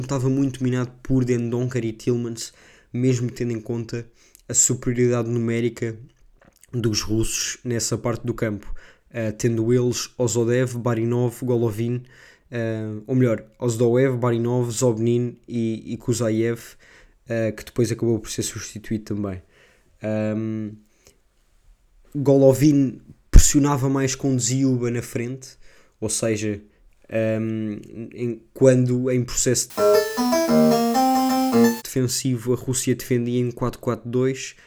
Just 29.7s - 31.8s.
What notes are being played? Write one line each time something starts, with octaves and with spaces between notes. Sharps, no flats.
G#2
A4
B3
E4
D#2
A#3
C4
C4
C4
A#2
A5